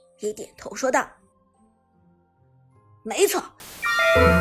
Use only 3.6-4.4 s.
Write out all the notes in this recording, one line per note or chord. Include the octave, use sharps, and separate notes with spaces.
D6 F6 A#6 D7
E5 D6 C7 D#7
E2 A4 B4 F6
F3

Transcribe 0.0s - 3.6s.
也点头说道。没错，